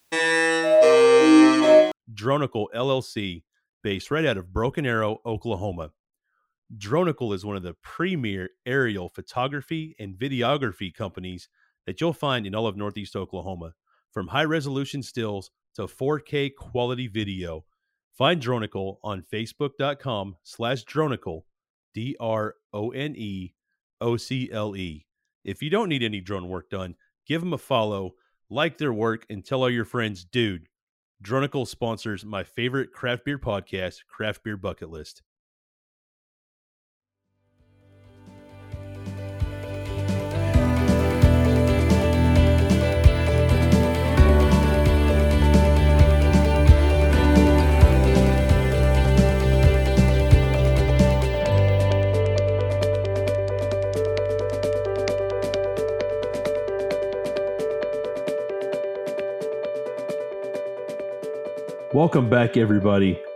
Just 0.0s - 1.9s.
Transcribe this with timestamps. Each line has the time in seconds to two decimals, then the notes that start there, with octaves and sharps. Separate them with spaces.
0.12 E3
0.63 D#5
0.82 C3 A#4
1.20 D#4
1.62 F#3 D#5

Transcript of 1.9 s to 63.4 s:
Droneocle LLC, based right out of Broken Arrow, Oklahoma. Droneocle is one of the premier aerial photography and videography companies that you'll find in all of Northeast Oklahoma, from high resolution stills to 4K quality video. Find Droneocle on Facebook.com slash Droneocle, D R O N E O C L E. If you don't need any drone work done, give them a follow, like their work, and tell all your friends, dude, Droneocle sponsors my favorite craft beer podcast, Craft Beer Bucket List. Welcome back, everybody.